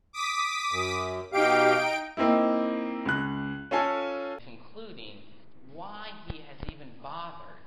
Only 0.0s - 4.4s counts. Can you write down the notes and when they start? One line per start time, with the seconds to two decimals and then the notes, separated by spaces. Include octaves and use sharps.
0.13 D6 D#6 B6
0.71 F#2
1.32 B2 D#4 G4 F5 G5 D7
2.17 A#3 C4 D#4 E4
3.06 C#2 F#6
3.71 C#4 F4 A4 G#5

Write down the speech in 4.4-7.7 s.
concluding why he has even bothered